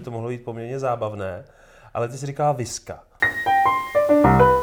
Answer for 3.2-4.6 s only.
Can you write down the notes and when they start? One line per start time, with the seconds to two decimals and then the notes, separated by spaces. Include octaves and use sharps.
3.22 A#6
3.46 G5
3.65 C6
3.95 D5
4.09 D4
4.24 C2
4.39 B4